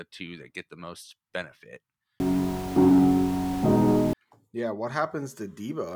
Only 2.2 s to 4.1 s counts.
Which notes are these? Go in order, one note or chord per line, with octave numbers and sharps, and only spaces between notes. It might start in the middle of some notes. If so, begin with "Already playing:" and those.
Already playing: F#2 C#3 F#3
F#2 C#3 F#3
E2 B2 G#3 D#4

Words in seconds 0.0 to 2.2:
two that get the most benefit.